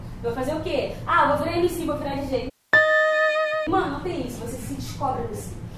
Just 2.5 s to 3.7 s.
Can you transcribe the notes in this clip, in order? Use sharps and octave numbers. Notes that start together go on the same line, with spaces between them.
D#5 A6